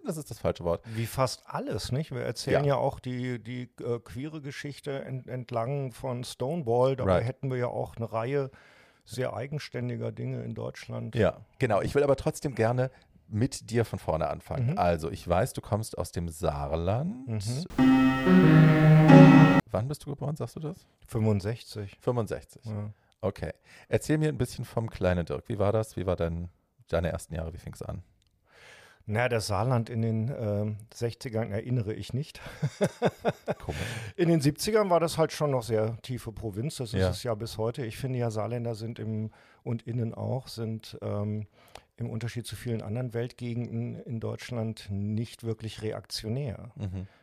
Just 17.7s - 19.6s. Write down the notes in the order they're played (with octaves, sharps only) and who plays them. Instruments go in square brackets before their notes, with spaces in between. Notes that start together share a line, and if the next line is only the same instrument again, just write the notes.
[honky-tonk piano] C3
[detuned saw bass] F#3
D#3
[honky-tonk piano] C3 F#3 C#4